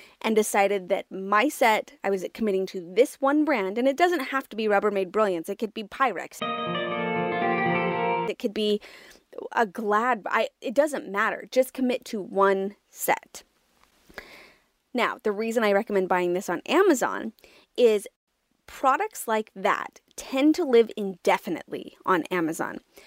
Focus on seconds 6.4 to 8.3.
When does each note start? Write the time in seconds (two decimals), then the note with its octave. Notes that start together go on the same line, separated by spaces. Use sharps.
6.41 A#3 D#5
6.58 D#5
6.67 F3
6.75 D5
6.91 A#3 A4
7.16 F3
7.32 F4
7.41 A#3 G4
7.58 G4
7.66 F3 A#4
7.75 A4
7.91 A#3 A#4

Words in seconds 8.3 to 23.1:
It could be a Glad. I. It doesn't matter. Just commit to one set. Now, the reason I recommend buying this on Amazon is products like that tend to live indefinitely on Amazon.